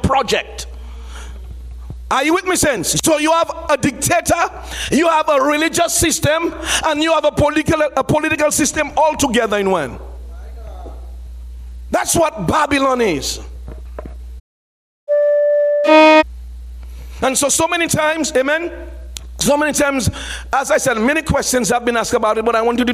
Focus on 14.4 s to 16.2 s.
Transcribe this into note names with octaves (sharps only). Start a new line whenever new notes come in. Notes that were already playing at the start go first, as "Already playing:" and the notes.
D5
D#4